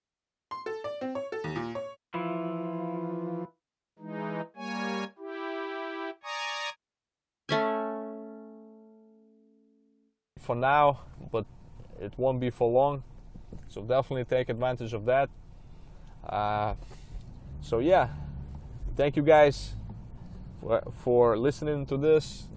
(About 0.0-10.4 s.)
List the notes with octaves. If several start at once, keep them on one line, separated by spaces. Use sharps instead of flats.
C6
A4
D5
C4
C#5
A4
D#2
A#2
C#5
E3 F3 E4 F4
E3 G#3 D#4
G3 A#3 C#5 G#5
E4 G4
D5 G#5 A#5 C#6 D#6
A3 C#4 G#5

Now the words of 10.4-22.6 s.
for now, but it won't be for long. So definitely take advantage of that. Uh, so yeah, thank you guys for, for listening to this,